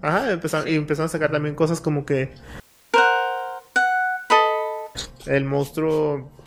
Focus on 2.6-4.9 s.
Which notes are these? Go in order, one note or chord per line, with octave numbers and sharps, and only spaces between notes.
A#4 C5 F#5
F#5
A4 D#5 B5